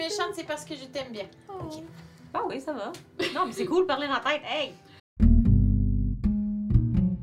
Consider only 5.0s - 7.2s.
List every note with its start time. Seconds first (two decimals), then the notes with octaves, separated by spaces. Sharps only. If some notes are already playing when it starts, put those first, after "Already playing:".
5.20 D#1 A3
5.45 G1 C3
6.24 G#3
6.70 A#2 D#4
6.94 F3 F#3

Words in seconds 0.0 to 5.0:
méchante, c'est parce que je t'aime bien. ah oui, ça va. Non, mais c'est cool de parler dans la tête. Hey!